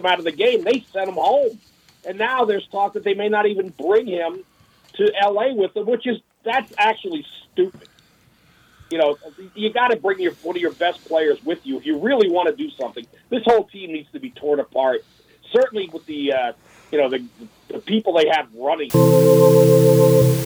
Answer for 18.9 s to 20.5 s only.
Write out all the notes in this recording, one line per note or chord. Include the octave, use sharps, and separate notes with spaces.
C3 E3 A4 C5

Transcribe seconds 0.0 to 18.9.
him out of the game, they sent him home. And now there's talk that they may not even bring him to L.A. with them, which is, that's actually stupid. You know, you got to bring your one of your best players with you if you really want to do something. This whole team needs to be torn apart. Certainly with the, uh, you know, the, the people they have running